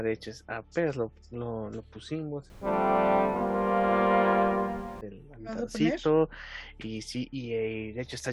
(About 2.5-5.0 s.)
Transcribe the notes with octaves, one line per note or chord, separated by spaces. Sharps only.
D3 F3 G3 A3 C4 D4
F3 G3 A#3 B3 F4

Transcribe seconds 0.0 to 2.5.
de hecho, apenas lo, lo, pusimos,